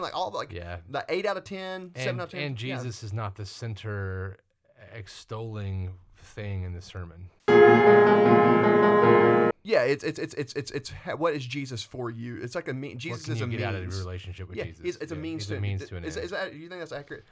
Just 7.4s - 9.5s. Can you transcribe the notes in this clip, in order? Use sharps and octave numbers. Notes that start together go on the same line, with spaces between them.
A#2 G#4
F4
A#2
G#4
G#3
G#3
A#2
A#2
G#3
G#3
A#2 A#4
A#2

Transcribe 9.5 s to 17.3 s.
Yeah, it's it's it's it's it's, it's what is Jesus for you? It's like a mean. Jesus is a get means. out of your relationship with yeah, Jesus? it's, it's a Yeah, means he's to a means to an is, end. is that you think that's accurate?